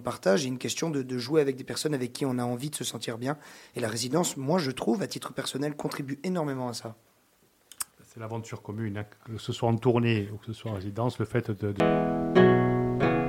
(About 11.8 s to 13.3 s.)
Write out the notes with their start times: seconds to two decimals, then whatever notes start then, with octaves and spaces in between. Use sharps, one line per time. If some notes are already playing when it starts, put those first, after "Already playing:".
Already playing: E3 G#3 B3 E4
12.35 B2 F#3 E4 G#4
13.00 C#3 E3 B3 G#4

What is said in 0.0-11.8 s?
partage et une question de, de jouer avec des personnes avec qui on a envie de se sentir bien. Et la résidence, moi, je trouve, à titre personnel, contribue énormément à ça c'est l'aventure commune, hein, que ce soit en tournée ou que ce soit en résidence, le fait de,